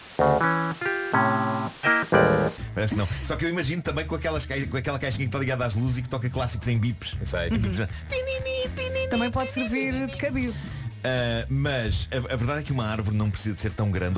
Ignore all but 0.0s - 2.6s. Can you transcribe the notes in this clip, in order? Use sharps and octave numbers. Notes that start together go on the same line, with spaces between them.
D2 C#3
E3 C#4
F4 G4
A2 C3 C#4
A#3 E4 A#4 D#5 E5 G5
A1 D#2 G3 G#3 D5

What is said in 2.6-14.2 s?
Parece que não. Só que eu imagino também com, aquelas, com aquela caixinha que está ligada às luzes e que toca clássicos em bips. Sei. Também pode servir de cabide. Uh, mas a, a verdade é que uma árvore não precisa de ser tão grande